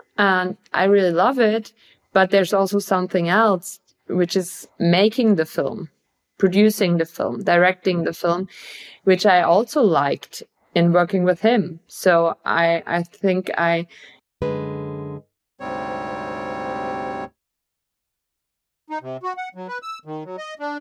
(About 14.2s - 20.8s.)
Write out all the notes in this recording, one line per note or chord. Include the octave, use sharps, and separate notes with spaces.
F#2 D3 G#3 B4
D2 G#2 C3 G3 C4 C#5
D#4
C3
F#4
F#5
F#3
B4
E6
D#3
F#3
D#5
D4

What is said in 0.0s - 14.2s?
And I really love it. But there's also something else, which is making the film, producing the film, directing the film, which I also liked in working with him. So I, I think I